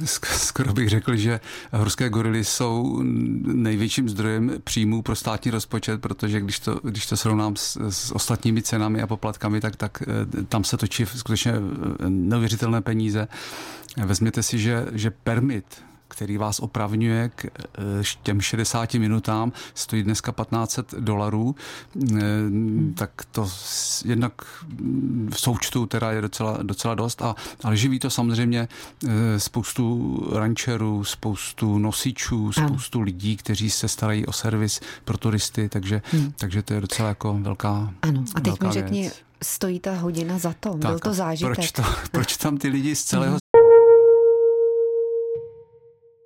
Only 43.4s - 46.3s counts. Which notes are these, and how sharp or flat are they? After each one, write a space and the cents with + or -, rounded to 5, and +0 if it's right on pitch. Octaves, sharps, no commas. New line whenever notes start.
A#4 -20